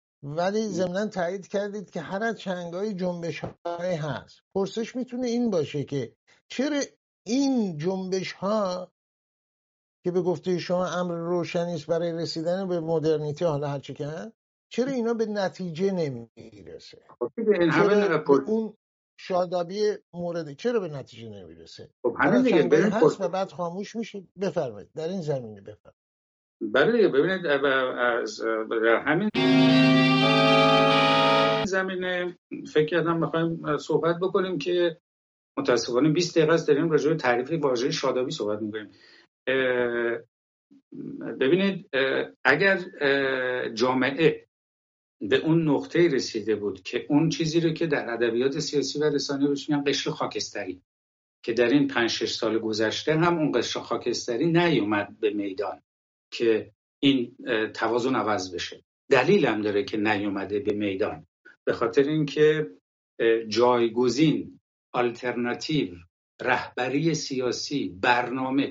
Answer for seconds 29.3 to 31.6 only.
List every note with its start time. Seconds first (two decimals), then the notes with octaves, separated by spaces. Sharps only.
29.36 C3 D#3 A#3 C4 F#4
29.69 G4
30.21 A3 C#4 D#6
30.91 A#4 B4